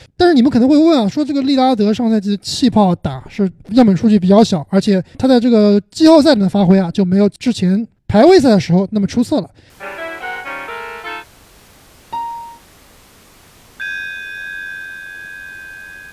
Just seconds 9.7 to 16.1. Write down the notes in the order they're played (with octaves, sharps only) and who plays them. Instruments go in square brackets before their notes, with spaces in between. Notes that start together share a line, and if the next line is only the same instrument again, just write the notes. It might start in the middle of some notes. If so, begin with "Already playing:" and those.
[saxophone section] E2 C#3 G3
D3 F#3 E4
G#3 C4 F#4 A#4 F#5
D#3 F3 G3 C#4
G#3 A3 A4 A#4
D#4 F4 A4
[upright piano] A#5
[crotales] G6 G#6 D#7